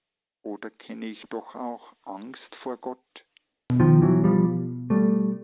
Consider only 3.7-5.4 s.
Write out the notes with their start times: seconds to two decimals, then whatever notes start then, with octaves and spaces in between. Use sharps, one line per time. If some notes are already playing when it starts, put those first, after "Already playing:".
Already playing: B2
3.80 D#3 F3
4.02 E3 F#3
4.24 F3 G3
4.90 G3 A3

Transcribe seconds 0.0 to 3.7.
Oder kenne ich doch auch Angst vor Gott?